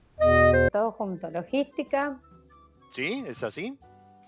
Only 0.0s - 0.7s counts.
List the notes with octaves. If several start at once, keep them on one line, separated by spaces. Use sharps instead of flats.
E2 B2 D#5
C5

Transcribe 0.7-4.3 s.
todo junto, logística. ¿Sí? ¿Es así?